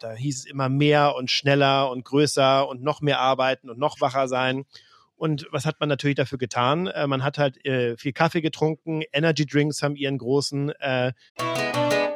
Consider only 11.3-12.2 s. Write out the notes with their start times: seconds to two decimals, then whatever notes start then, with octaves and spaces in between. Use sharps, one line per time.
11.39 B2 E4
11.55 G#3 B3
11.73 B2 D4
11.91 G#3 B3